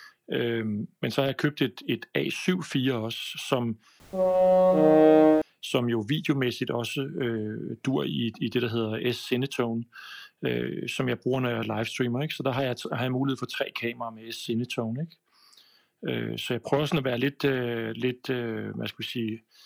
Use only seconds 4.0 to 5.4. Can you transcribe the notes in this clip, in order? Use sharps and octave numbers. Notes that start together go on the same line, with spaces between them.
F#3
D#3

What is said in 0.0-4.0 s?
Øhm, men så har jeg købt et, et A74 også, som,